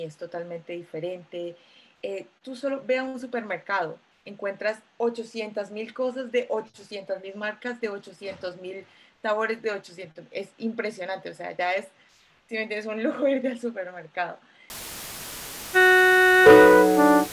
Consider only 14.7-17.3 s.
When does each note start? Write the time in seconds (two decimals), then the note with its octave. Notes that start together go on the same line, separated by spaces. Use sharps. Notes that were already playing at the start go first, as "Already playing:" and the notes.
15.75 F#4
16.46 F#3 D#4 A4 B4
16.98 D4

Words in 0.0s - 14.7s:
es totalmente diferente. Eh, tú solo ve a un supermercado, encuentras 800 mil cosas de 800 mil marcas, de 800 mil sabores, de 800, es impresionante, o sea, ya es, si me entiendes, un lujo ir al supermercado